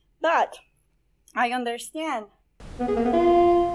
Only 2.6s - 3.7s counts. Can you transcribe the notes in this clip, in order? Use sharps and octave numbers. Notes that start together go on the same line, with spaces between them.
B3
G#4
A#3
B3
F4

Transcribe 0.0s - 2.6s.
But I understand